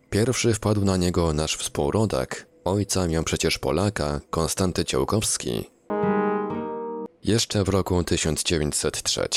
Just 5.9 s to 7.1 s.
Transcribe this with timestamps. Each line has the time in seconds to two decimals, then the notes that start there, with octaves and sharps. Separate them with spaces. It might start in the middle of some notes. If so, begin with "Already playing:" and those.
Already playing: G#3 A#3 D#4
6.03 G3
6.50 A#3 D#4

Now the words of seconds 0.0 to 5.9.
Pierwszy wpadł na niego nasz współrodak, ojca miał przecież Polaka, Konstanty Ciołkowski,